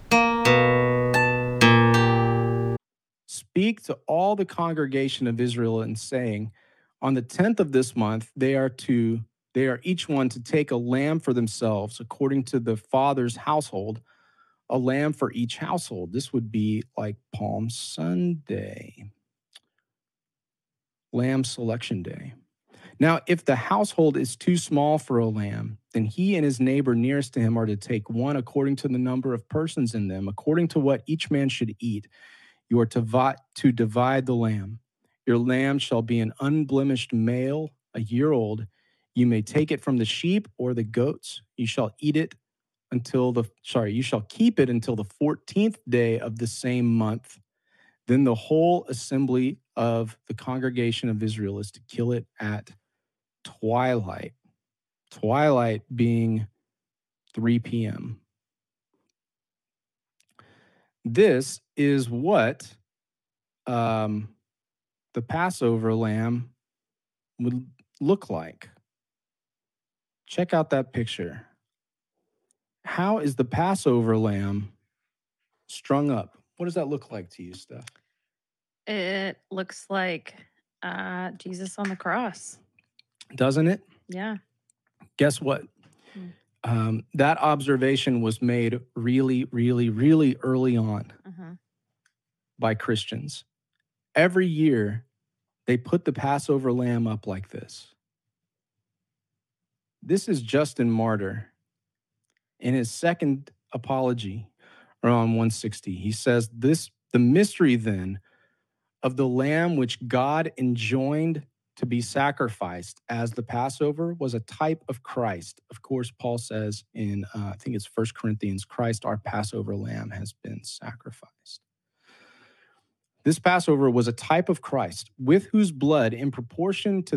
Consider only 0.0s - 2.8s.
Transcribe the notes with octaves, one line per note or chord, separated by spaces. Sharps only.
A#3
B2
A5
A#2
G4